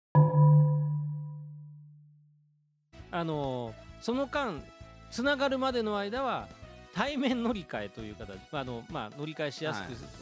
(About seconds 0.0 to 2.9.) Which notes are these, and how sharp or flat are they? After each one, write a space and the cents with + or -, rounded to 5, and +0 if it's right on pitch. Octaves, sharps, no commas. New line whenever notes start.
D3 +20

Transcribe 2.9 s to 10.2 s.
あのーその間つながるまでの間は対面乗り換えという形あの、まあ、乗り換えしやすく、はい。